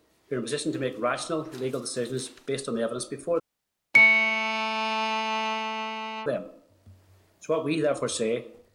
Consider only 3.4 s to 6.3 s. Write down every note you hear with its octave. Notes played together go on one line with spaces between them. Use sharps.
A3 C#7